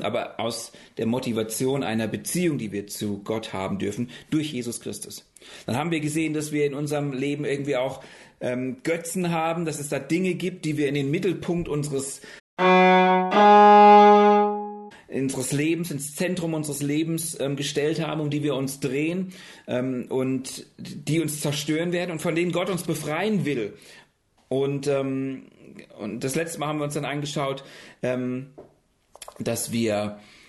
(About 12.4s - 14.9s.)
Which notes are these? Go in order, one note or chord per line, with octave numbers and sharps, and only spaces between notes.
F#3
G#3